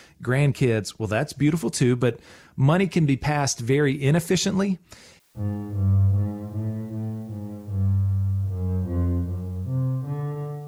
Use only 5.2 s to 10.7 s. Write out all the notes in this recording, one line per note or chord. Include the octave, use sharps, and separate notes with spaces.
G#2
G2
G#2
A2
A2
G#2
G2
F#2
F2
F#2
C3
D3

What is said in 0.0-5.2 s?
grandkids, well, that's beautiful too. But money can be passed very inefficiently